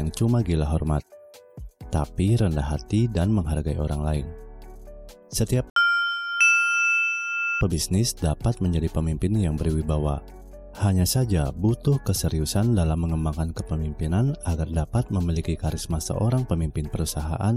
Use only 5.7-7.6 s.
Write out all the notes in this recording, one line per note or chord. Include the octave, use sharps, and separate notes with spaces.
F6
E7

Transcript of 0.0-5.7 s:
yang cuma gila hormat, tapi rendah hati dan menghargai orang lain. Setiap